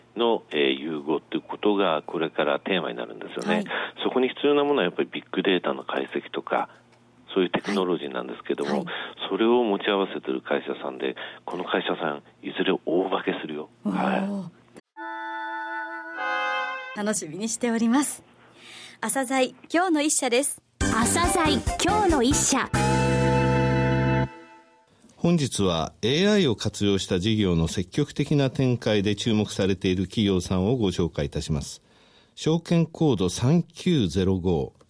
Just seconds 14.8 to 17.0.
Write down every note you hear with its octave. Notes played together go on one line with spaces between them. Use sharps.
E4 A5 F#6
C#4 G#4 C5 F#5 G#5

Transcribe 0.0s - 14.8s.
の、えー、融合ということがこれからテーマになるんですよね、はい、そこに必要なものはやっぱりビッグデータの解析とかそういうテクノロジーなんですけども、はい、それを持ち合わせてる会社さんで、この会社さん、いずれ大化けするよ。はい。